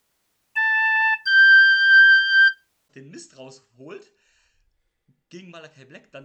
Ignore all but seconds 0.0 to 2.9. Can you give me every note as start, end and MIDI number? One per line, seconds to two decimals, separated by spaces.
0.56 1.14 81
1.26 2.47 91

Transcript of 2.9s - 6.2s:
den Mist rausholt gegen Malachi Black. Dann,